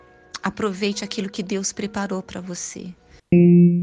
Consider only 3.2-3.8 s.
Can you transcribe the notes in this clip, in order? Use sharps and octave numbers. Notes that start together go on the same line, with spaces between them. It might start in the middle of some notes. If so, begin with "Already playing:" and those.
F3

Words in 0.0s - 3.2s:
Aproveite aquilo que Deus preparou para você,